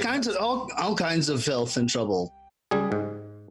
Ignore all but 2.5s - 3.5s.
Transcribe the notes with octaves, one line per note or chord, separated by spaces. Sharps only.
C#2 G3 G#4
G#2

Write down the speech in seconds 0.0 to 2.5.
kinds of all, all kinds of filth and trouble